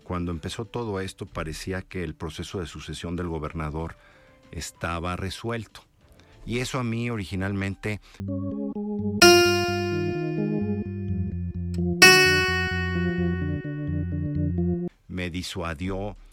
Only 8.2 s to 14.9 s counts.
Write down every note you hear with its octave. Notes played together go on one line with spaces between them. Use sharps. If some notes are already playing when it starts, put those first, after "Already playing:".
Already playing: G2
C#4
G#3
G#3
G2
G2 F4
G2
G2
D#3
D#3
G#3
G2
G2
F2
F2
F2
F3
D3 F#4
F2
F2
F2
F3
F2
D3
D3
F2
D3
F2
F3